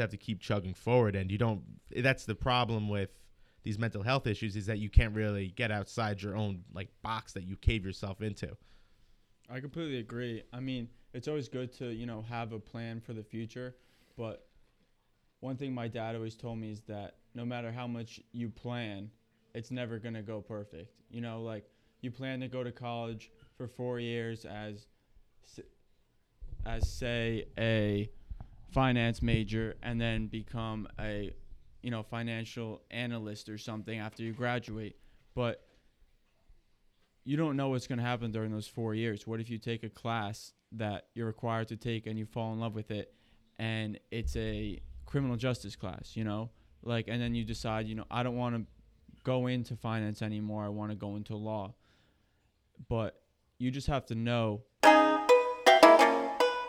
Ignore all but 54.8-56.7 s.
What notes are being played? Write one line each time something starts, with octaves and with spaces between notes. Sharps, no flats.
C#3 D#4 G#4
B4
F#4 E5 F5 G5
G#3 A#3 E4
F3 A#3 C#4
B4